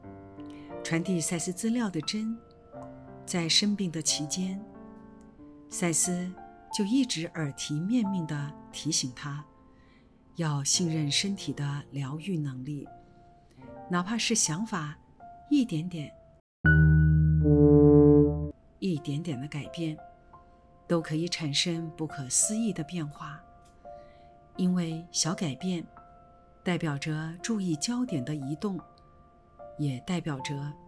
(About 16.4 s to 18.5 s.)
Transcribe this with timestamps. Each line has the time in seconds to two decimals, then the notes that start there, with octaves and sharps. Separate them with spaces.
16.65 D#2 D#3 F#6
17.43 D3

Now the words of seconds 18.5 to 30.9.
一点点的改变，都可以产生不可思议的变化。因为小改变代表着注意焦点的移动，也代表着